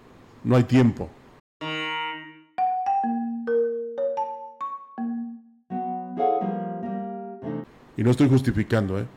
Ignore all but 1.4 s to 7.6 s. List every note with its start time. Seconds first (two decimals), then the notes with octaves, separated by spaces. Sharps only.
1.61 D#3
2.58 F#5
2.86 G5
3.04 A#3
3.47 A#4
3.98 C#5
4.17 A5
4.61 C#6
4.98 A#3
5.70 F#3 B3
6.17 E4 G#4 A4 C#5 F5 F#5
6.41 F3 G3 A#3 B4
6.83 G3 A#3
7.42 C3 E3 A3 D4 D#4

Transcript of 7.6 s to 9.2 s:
Y no estoy justificando, ¿eh?